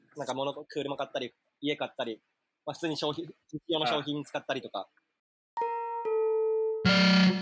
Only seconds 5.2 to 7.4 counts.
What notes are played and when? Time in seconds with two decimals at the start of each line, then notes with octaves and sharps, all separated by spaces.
5.57 A#4 A#5
6.05 A4
6.86 F#3 D5 F6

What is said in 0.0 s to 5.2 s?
なんか物、車買ったり、家買ったり、まあ普通に消費、必要の商品に使ったりとか、